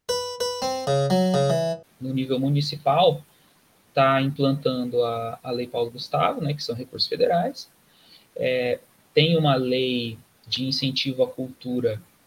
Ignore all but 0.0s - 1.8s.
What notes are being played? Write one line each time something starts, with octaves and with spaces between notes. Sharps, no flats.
B4
B4
C4
C#3
F#3
C#3
E3